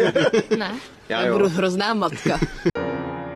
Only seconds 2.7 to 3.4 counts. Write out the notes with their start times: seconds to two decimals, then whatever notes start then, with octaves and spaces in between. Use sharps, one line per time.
2.75 E2 C#3 F3 C4 A#4